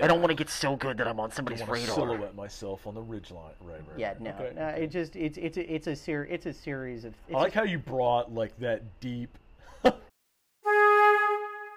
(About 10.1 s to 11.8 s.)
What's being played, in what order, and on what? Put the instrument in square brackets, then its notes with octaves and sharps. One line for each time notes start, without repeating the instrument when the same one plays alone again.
[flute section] G#4